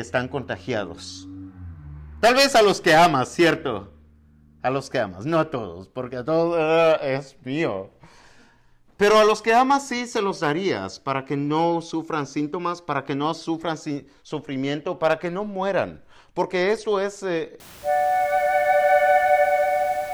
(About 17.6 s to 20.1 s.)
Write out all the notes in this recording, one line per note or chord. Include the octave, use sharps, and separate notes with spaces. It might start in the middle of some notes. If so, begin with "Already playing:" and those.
D5 F#5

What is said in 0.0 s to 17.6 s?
están contagiados Tal vez a los que amas, ¿cierto? A los que amas, no a todos, porque a todos ah, es mío. Pero a los que amas sí se los darías para que no sufran síntomas, para que no sufran sufrimiento, para que no mueran. Porque eso es, eh,